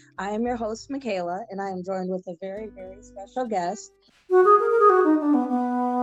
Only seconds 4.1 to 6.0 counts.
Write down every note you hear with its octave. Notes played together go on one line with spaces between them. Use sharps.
F#4
G#4
A#4
A#4
G#4
F#4
D#4
D4
B3
B3